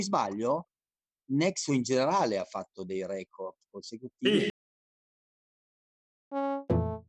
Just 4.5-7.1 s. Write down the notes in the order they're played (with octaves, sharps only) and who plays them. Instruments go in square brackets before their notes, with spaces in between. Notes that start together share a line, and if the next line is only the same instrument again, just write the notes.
[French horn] C#4
[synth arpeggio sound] F2 A#2 E3 [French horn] A3